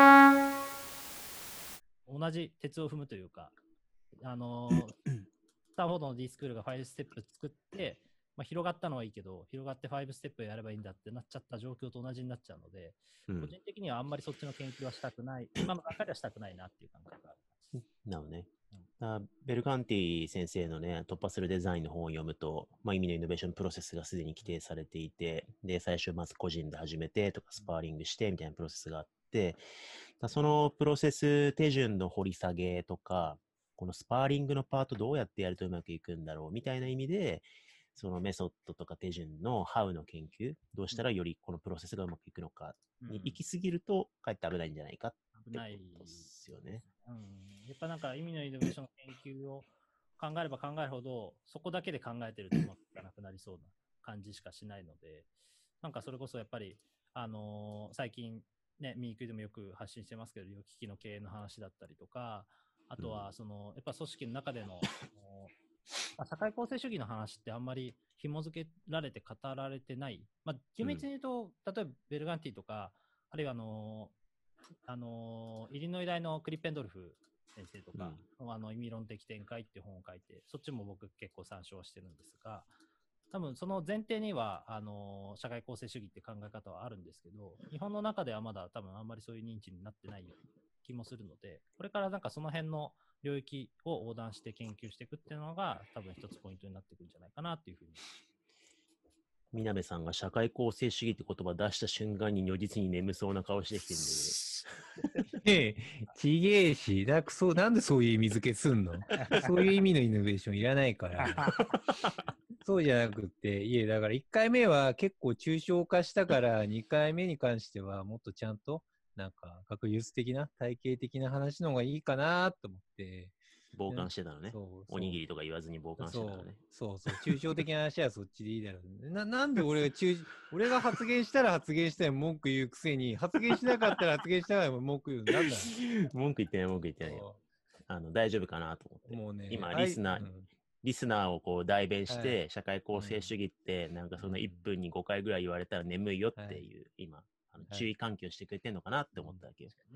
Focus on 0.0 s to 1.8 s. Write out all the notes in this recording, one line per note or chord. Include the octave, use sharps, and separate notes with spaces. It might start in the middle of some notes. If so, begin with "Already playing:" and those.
Already playing: C#4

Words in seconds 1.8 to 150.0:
同じ鉄を踏むというか、あのー スタンフォードの D スクールが5ステップ作って、まあ、広がったのはいいけど、広がって5ステップやればいいんだってなっちゃった状況と同じになっちゃうので、うん個人的にはあんまりそっちの研究はしたくない、 今の段階ではしたくないなっていう感覚がある。なるほどねうん。あベルガンティ先生のね、突破するデザインの本を読むと、まあ、意味のイノベーションプロセスがすでに規定されていて、で、最初まず個人で始めてとか、スパーリングしてみたいなプロセスがあって、だそのプロセス手順の掘り下げとか、このスパーリングのパートどうやってやるとうまくいくんだろうみたいな意味で、そのメソッドとか手順の How の研究、どうしたらよりこのプロセスがうまくいくのかに行き過ぎると、かえって危ないんじゃないかって危ないことですよね。うん、やっぱなんか意味のイノベーションの研究を考えれば考えるほど、そこだけで考えてるとうまくいかなくなりそうな感じしかしないので、なんかそれこそやっぱり、あのー最近、ね、ミークでもよく発信してますけど、医療機器の経営の話だったりとか、あとはその、やっぱ組織の中での、社会構成主義の話ってあんまり紐付けられて語られてない。まあ、厳密に言うと、例えばベルガンティとか、あるいはあのあのイリノイ大のクリッペンドルフ先生とか、あの意味論的展開っていう本を書いて、そっちも僕結構参照してるんですが、多分その前提にはあの社会構成主義って考え方はあるんですけど、日本の中ではまだ多分あんまりそういう認知になってない気もするので、これからなんかその辺の領域を横断して研究していくっていうのが多分一つポイントになってくるんじゃないかなっていうふうに。みなべさんが社会構成主義って言葉出した瞬間に如実に眠そうな顔してきてるんで、ええ、ちげえし、だくそう、なんでそういう意味付けすんの？そういう意味のイノベーションいらないから。そうじゃなくって、いえ、だから1回目は結構抽象化したから、2回目に関してはもっとちゃんと、なんか学術的な、体系的な話の方がいいかなと思って。傍観してたのね。おにぎりとか言わずに傍観してたのね。そうそう、抽象的な話はそっちでいいだろう、ね。な、なんで俺が中、俺が発言したら発言したら文句言うくせに、発言しなかったら発言したら文句言うの。なんだ文句言ってない、文句言ってないよ。あの、大丈夫かなと思って。もうね、今リスナーうん リスナーをこう代弁して、は社会構成主義って、なんかそんなうん1分に5回ぐらい言われたら眠いよっていう、今、あのはい注意喚起をしてくれてんのかなって思ったわけよ。